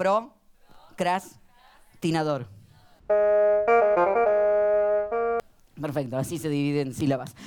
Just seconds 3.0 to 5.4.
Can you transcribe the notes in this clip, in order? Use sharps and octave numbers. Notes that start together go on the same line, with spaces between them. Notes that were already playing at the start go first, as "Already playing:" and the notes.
G#3
A#3
G#3
F3
G3
A#3
G#3
A#3